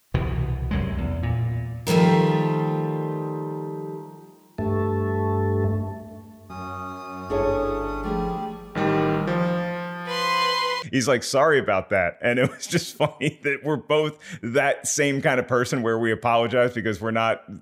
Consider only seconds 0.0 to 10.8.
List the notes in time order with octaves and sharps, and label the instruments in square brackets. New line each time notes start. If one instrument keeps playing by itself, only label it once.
[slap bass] C2 B2 E3
C2 F#2 G#3
E2
A#2
[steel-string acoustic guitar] D#3 F3 G3 A3 F4
[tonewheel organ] G2 A3
[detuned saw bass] F#2 [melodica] C#4 D#6
[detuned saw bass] G1 [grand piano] D4 E4 A4 [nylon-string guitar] F#4 G#4 C#5
[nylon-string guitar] F3 A3 G#4 [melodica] G3 G4
[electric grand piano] A1 D#3 G3
F3
[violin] B4 C6